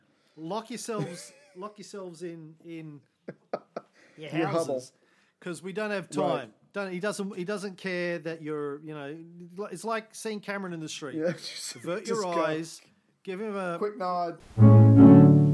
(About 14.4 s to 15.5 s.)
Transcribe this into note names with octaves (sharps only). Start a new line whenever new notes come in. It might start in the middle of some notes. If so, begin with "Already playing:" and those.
A2 G#3 C#4
D3 F#3 A3 C#4